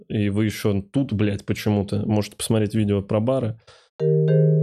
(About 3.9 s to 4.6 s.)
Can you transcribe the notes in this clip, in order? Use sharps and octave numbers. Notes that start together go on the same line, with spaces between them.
D#3 G4 A#4
D#3 G#4 C5